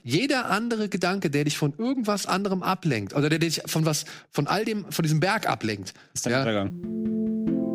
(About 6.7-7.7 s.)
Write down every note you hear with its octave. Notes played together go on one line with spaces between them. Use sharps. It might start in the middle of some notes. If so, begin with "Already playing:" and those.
Already playing: F3
A3
A3
A3
F3 C4 E4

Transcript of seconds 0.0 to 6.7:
Jeder andere Gedanke, der dich von irgendwas anderem ablenkt, oder der dich von was, von all dem, von diesem Berg ablenkt, ist dein, ja, Untergang.